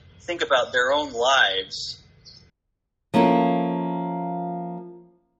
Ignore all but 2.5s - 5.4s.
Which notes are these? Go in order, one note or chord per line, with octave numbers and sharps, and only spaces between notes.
F3 A#3 C#4 E4 A4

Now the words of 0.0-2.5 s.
think about their own lives